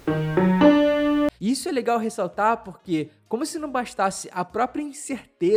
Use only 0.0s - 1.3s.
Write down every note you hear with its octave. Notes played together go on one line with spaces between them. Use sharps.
D#3
F#3
D4